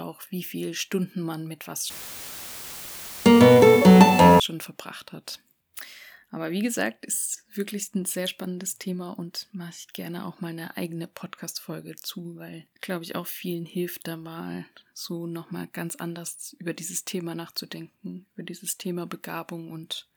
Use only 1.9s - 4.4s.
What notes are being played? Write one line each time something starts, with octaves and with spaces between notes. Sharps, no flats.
A#3
B2
A4
F#3
A5
F2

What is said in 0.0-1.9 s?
auch wie viel Stunden man mit was